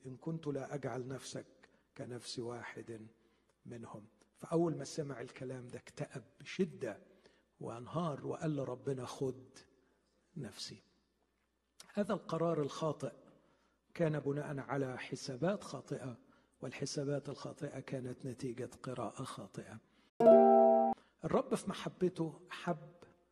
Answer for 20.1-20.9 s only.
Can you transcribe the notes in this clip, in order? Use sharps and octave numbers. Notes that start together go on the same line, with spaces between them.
A#3
E5
G4